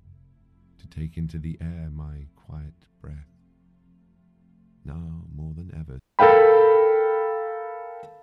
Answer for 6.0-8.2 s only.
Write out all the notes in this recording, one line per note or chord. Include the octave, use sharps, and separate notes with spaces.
A4 A#4 F5 G5 B5